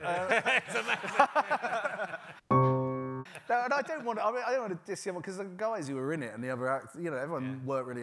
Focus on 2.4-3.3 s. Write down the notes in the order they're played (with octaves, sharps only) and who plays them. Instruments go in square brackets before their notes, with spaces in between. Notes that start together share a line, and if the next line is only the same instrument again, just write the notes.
[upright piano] C3 C#6